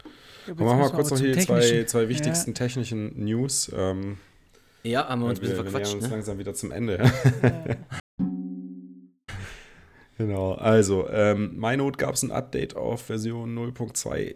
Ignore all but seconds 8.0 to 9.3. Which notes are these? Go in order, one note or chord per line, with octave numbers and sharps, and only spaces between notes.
F#3 C4 C#4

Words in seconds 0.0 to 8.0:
Ja, machen wir mal kurz noch die zwei, zwei wichtigsten technischen News. Ähm, ja, haben wir uns ein bisschen verquatscht. Wir uns ne? langsam wieder zum Ende.